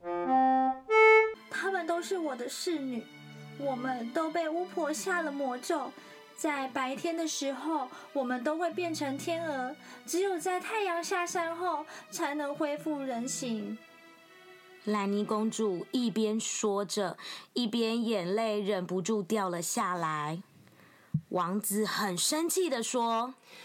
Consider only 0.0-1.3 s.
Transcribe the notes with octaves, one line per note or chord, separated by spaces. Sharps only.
F3
C4
A4